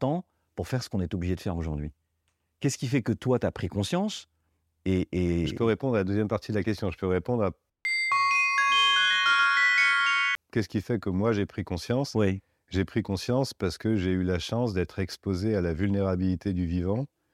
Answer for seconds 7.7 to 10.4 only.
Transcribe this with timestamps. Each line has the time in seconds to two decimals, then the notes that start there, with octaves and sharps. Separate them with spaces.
7.85 C7
8.12 C#6
8.31 D#7
8.58 G#6
8.72 G7
8.96 F#6
9.10 A#6
9.26 F6
9.39 F6
9.57 B6
9.78 C#7
10.06 F7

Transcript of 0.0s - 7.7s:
ans pour faire ce qu'on est obligé de faire aujourd'hui? Qu'est-ce qui fait que toi, tu as pris conscience et, Je peux répondre à la deuxième partie de la question. Je peux répondre à